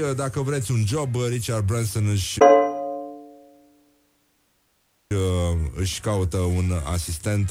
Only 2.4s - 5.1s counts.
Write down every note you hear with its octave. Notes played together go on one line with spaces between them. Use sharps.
D4 A4 C#5 F5 C6